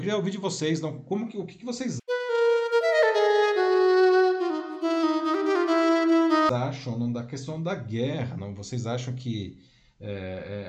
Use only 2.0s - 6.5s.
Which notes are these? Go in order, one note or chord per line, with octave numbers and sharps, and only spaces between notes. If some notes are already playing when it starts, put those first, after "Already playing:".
B4
A#4
A#4
E5
D#5
A4
G#4
F#4
F4
D#4
E4
D#4
D#4
G4
G4
F4
E4
E4
D#4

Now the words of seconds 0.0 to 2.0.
queria ouvir de vocês, não, como que, o que, que vocês